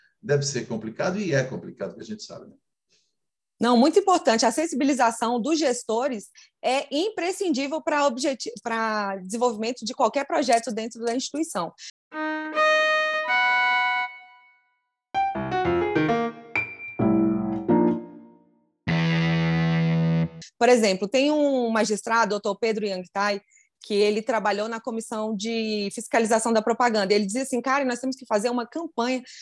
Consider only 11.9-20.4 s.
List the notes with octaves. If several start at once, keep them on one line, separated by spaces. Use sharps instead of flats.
D#4
D#5
F#5 B5
G5
C2
F#4
F2
G#4
D#3
A#3
D7
C2 A2 E4
F3 A#3 D4 D#4
E2 E3